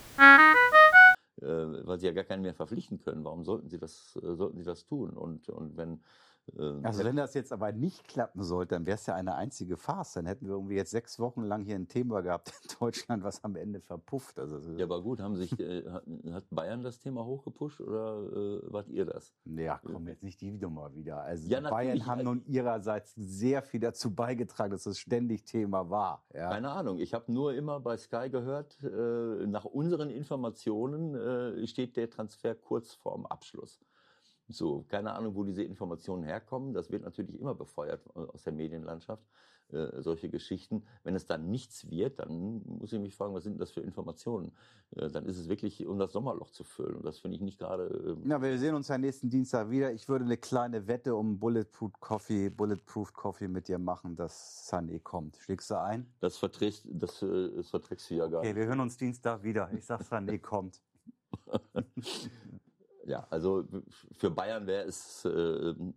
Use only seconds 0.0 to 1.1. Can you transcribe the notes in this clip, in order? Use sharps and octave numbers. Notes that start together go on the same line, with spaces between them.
C#4
D#4
B4
D#5
F#5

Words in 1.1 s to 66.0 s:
weil sie ja gar keinen mehr verpflichten können. Warum sollten sie das, sollten sie das tun? Und, und wenn also wenn das jetzt aber nicht klappen sollte, dann wäre es ja eine einzige Farce. Dann hätten wir irgendwie jetzt sechs Wochen lang hier ein Thema gehabt in Deutschland, was am Ende verpufft. Also ja, aber gut, haben sich äh, hat Bayern das Thema hochgepusht oder äh, wart ihr das? Ja, komm jetzt nicht die Nummer wieder. Also ja, Bayern haben nun ihrerseits sehr viel dazu beigetragen, dass das ständig Thema war. Ja. Keine Ahnung. Ich habe nur immer bei Sky gehört, äh, nach unseren Informationen äh, steht der Transfer kurz vorm Abschluss. So, keine Ahnung, wo diese Informationen herkommen. Das wird natürlich immer befeuert äh, aus der Medienlandschaft, äh, solche Geschichten. Wenn es dann nichts wird, dann muss ich mich fragen, was sind das für Informationen? Äh, dann ist es wirklich, um das Sommerloch zu füllen. Und das finde ich nicht gerade. Äh, ja, wir sehen uns ja nächsten Dienstag wieder. Ich würde eine kleine Wette um Bulletproof Coffee, Bulletproof Coffee mit dir machen, dass Sunny kommt. Schlägst du ein? Das verträgst, das, äh, das verträgst du ja gar nicht. Okay, wir hören uns Dienstag wieder. Ich sag, Sunny kommt. Ja, also für Bayern wäre es äh,